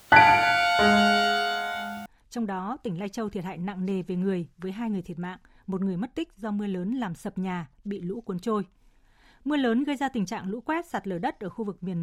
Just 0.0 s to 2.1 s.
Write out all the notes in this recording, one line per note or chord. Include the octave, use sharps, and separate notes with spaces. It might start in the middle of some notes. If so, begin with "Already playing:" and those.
F5 F#5 A5 F#6 G#6 B6 D7
G#3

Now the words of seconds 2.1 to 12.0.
Trong đó, tỉnh Lai Châu thiệt hại nặng nề về người với hai người thiệt mạng, một người mất tích do mưa lớn làm sập nhà, bị lũ cuốn trôi. Mưa lớn gây ra tình trạng lũ quét sạt lở đất ở khu vực miền